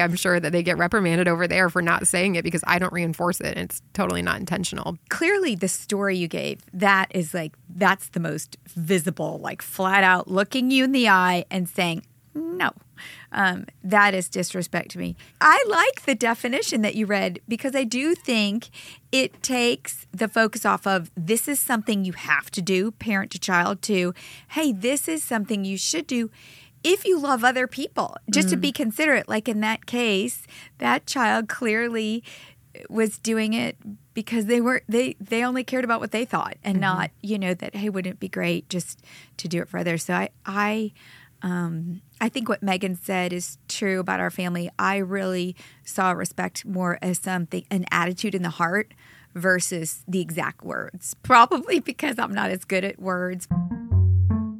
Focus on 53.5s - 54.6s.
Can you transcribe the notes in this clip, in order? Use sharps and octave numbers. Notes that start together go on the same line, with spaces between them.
F3
A#3
F#2
A3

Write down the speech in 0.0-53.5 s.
I'm sure that they get reprimanded over there for not saying it because I don't reinforce it. It's totally not intentional. clearly the story you gave that is like that's the most visible like flat out looking you in the eye and saying no um, that is disrespect to me. I like the definition that you read because i do think it takes the focus off of this is something you have to do parent to child to hey this is something you should do if you love other people just to be considerate. Like in that case that child clearly was doing it because they were they they only cared about what they thought and not you know that hey wouldn't it be great just to do it for others? So i i um i think what megan said is true about our family. I really saw respect more as something an attitude in the heart versus the exact words. Probably because i'm not as good at words.